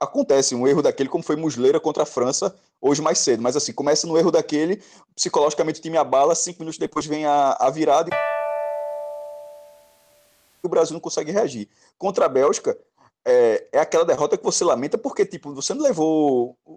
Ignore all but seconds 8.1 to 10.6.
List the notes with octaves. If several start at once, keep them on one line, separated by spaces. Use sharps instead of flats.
D5 E5 A5 F#6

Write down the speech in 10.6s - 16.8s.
e o Brasil não consegue reagir. Contra a Bélgica, é, é aquela derrota que você lamenta porque, tipo, você não levou.